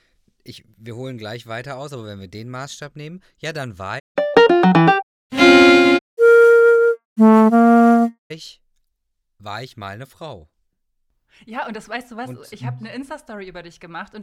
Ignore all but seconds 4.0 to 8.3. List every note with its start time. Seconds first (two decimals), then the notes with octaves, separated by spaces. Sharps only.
4.18 D5
4.37 A#4
4.49 F4
4.63 F#3
4.75 E3
4.87 G4
5.34 C4 C#4 F4
6.19 A#4
7.18 A3
7.51 A#3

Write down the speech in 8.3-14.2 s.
ich, war ich mal eine Frau. Ja, und das weißt du was, und, ich habe eine Insta-Story über dich gemacht und